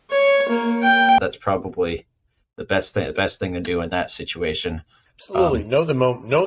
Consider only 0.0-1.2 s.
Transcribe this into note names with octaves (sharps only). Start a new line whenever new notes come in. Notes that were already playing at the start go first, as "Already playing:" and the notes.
C#5
A#3
G5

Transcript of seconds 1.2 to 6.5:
that's probably the best thing the best thing to do in that situation. Absolutely, um, know the moment, know